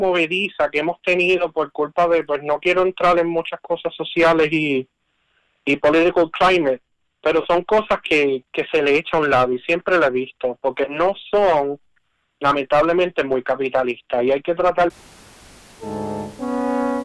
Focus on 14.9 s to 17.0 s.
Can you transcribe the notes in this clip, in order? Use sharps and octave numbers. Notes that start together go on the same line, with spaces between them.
D2 G#2 G#3 A4
B3 C#4